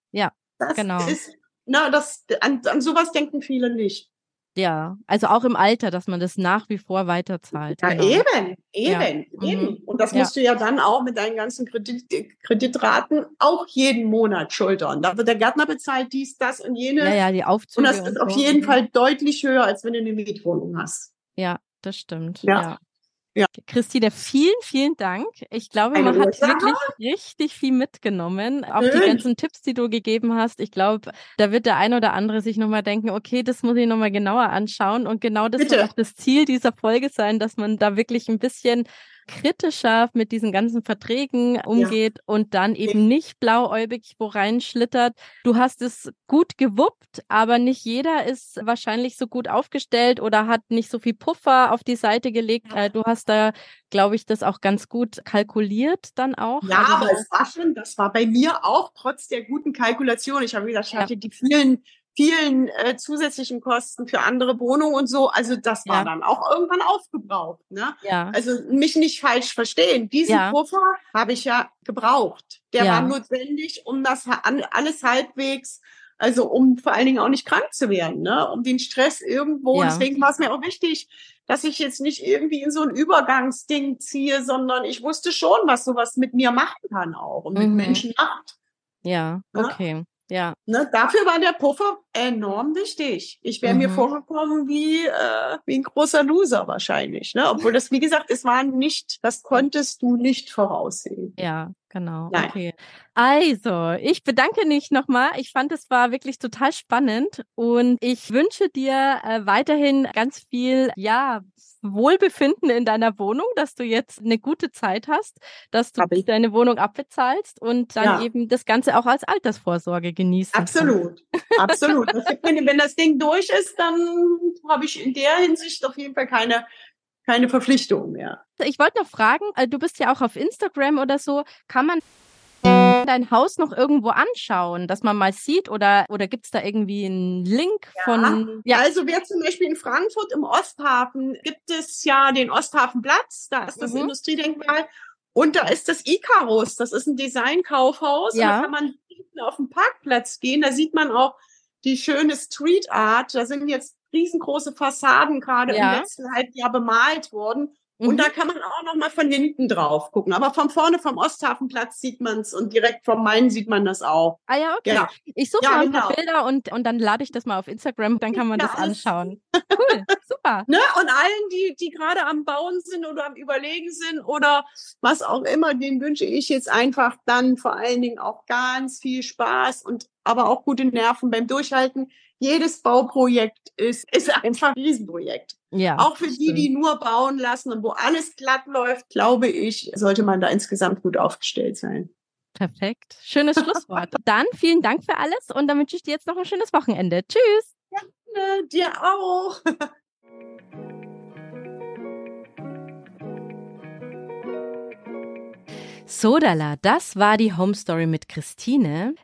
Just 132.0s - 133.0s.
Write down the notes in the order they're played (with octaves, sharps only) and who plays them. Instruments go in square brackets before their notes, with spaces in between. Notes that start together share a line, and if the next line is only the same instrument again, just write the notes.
[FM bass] F#3 [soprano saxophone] B3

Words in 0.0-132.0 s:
Ja, das genau. Ist, na, das, an, an sowas denken viele nicht. Ja, also auch im Alter, dass man das nach wie vor weiterzahlt. Ja, genau. eben, eben, ja. eben. Mhm. Und das musst ja. du ja dann auch mit deinen ganzen Kredit Kreditraten auch jeden Monat schultern. Da wird der Gärtner bezahlt dies, das und jene. Ja, ja, die Aufzüge. Und das ist und auf so. jeden mhm. Fall deutlich höher, als wenn du eine Mietwohnung hast. Ja, das stimmt. Ja. Ja. Christine, vielen, vielen Dank. Ich glaube, man hat wirklich richtig viel mitgenommen. Auch die ganzen Tipps, die du gegeben hast. Ich glaube, da wird der ein oder andere sich nochmal denken, okay, das muss ich nochmal genauer anschauen. Und genau das Bitte. wird auch das Ziel dieser Folge sein, dass man da wirklich ein bisschen kritischer mit diesen ganzen Verträgen umgeht ja. und dann eben nicht blauäugig wo reinschlittert. Du hast es gut gewuppt, aber nicht jeder ist wahrscheinlich so gut aufgestellt oder hat nicht so viel Puffer auf die Seite gelegt. Ja. Äh, du hast da, glaube ich, das auch ganz gut kalkuliert dann auch. Ja, also aber es war schon, das war bei mir auch trotz der guten Kalkulation. Ich habe gesagt, ich hatte die vielen vielen äh, zusätzlichen Kosten für andere Wohnungen und so. Also das war ja. dann auch irgendwann aufgebraucht. Ne? Ja. Also mich nicht falsch verstehen. Diesen ja. Puffer habe ich ja gebraucht. Der ja. war notwendig, um das alles halbwegs, also um vor allen Dingen auch nicht krank zu werden, ne? um den Stress irgendwo. Ja. Deswegen war es mir auch wichtig, dass ich jetzt nicht irgendwie in so ein Übergangsding ziehe, sondern ich wusste schon, was sowas mit mir machen kann auch und mit mhm. Menschen macht. Ja, okay. Ja. Ne, dafür war der Puffer enorm wichtig. Ich wäre mhm. mir vorgekommen wie, äh, wie ein großer Loser wahrscheinlich. Ne? Obwohl das, wie gesagt, es war nicht, das konntest du nicht voraussehen. Ja, genau. Nein. Okay. Also, ich bedanke mich nochmal. Ich fand, es war wirklich total spannend und ich wünsche dir äh, weiterhin ganz viel, ja, Wohlbefinden in deiner Wohnung, dass du jetzt eine gute Zeit hast, dass du deine Wohnung abbezahlst und dann ja. eben das Ganze auch als Altersvorsorge genießt. Absolut, absolut. wenn das Ding durch ist, dann habe ich in der Hinsicht auf jeden Fall keine keine Verpflichtung mehr. Ich wollte noch fragen, äh, du bist ja auch auf Instagram oder so, kann man